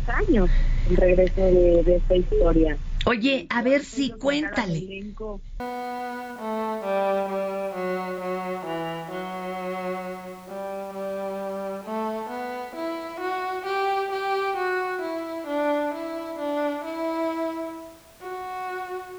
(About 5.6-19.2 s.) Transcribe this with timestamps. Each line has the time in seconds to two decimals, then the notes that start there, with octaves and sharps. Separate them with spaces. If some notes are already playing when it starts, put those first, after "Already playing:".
Already playing: B3
6.39 A3
6.84 G3
7.29 G3
7.75 F#3
8.20 F#3
8.66 E3
9.11 F#3
10.48 G3
10.94 G3
11.84 A3
12.30 B3
12.76 E4
13.20 F#4
13.66 G4
14.12 G4
14.57 F#4
15.02 E4
15.48 D4
15.94 E4
16.39 D4
16.85 E4
18.21 F#4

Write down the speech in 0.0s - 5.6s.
años el regreso de, de esta historia. Oye, a ver si cuéntale.